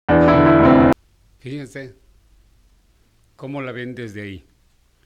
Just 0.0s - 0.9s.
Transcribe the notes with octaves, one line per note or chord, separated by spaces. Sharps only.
E2 D4
E4
D3
E4
F1
C4